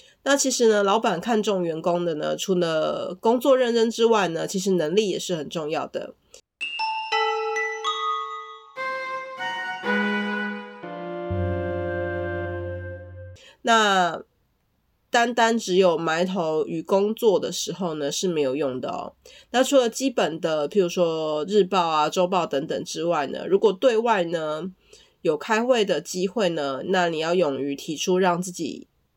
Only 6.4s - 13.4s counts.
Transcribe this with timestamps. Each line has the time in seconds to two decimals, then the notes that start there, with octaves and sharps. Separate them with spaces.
6.61 E7 F7
6.79 A5
7.12 A4 G#5 A5 E6 B6
7.56 B6
7.84 C#6 D#6
8.76 C5
9.38 F#5 A#5
9.83 G#3 B4
10.83 F3 D4 F4
11.30 F#2 C5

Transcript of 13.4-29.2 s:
那单单只有埋头于工作的时候呢，是没有用的哦。那除了基本的，譬如说日报啊、周报等等之外呢，如果对外呢有开会的机会呢，那你要勇于提出让自己。